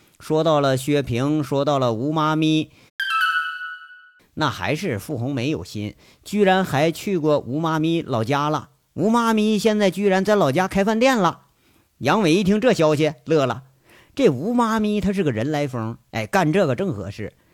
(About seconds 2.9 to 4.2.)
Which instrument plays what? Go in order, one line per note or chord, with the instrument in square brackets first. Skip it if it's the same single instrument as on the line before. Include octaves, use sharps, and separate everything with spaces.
[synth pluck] G6
E6
F#6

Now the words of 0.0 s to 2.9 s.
说到了薛平，说到了吴妈咪，